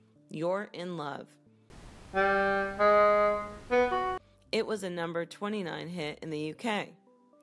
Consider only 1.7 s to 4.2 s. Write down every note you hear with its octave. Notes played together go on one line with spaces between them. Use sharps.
G3
G#3
B3
F#4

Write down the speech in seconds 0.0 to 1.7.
You're in Love.